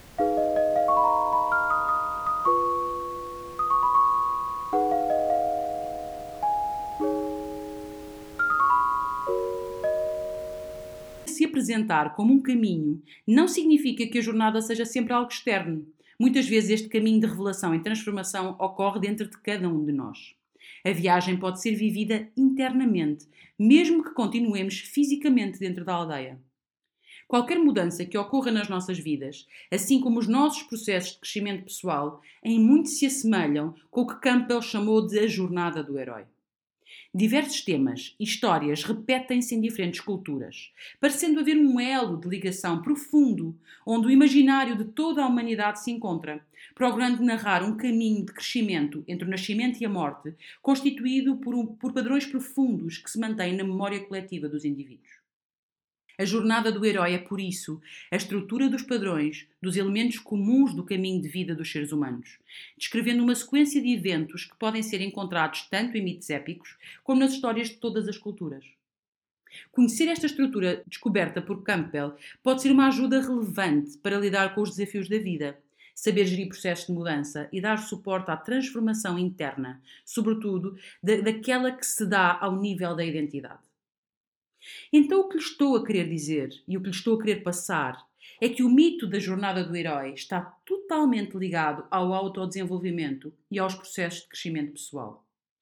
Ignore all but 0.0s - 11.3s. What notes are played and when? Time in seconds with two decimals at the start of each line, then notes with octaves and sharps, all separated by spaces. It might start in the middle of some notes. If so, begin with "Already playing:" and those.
0.19 D#4 G#4 B4 F5
0.37 D#5
0.56 D#5
0.76 F5
0.88 C#6
0.97 B5
1.04 A#5
1.33 B5
1.52 F6
1.70 D#6
1.89 D#6
2.27 D#6
2.45 F4 B4 C#6
3.59 D#6
3.70 C#6
3.83 B5
3.95 C#6
4.73 D#4 G#4 B4 F#5
4.91 F5
5.10 D#5
5.30 F5
6.43 G#5
7.00 D#4 G#4 C#5
8.39 F6
8.50 D#6
8.60 C#6
8.70 B5
9.27 F#4 A#4 C#5
9.84 D#5